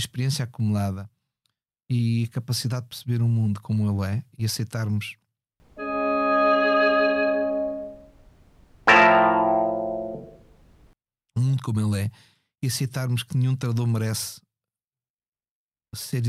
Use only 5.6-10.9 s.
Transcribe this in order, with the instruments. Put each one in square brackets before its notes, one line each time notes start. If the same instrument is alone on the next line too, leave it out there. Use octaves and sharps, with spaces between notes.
[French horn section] G#3 C#4 D#5 [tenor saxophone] G#4
[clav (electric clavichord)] A2 F3 E4 A#4 A5 A#5